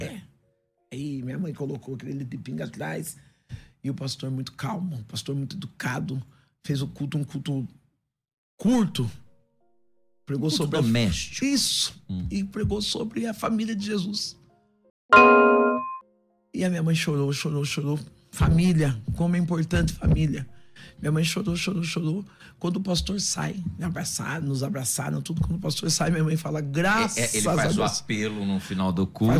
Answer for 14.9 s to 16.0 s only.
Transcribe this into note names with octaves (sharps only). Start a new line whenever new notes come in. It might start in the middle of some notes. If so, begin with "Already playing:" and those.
A#3 B3 C#4 G#4 D#5 C6 F6 D#7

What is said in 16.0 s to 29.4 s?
E a minha mãe chorou, chorou, chorou. Família, como é importante família. Minha mãe chorou, chorou, chorou. Quando o pastor sai, me abraçaram, nos abraçaram, tudo. Quando o pastor sai, minha mãe fala, graças é, é, ele faz o apelo no final do culto.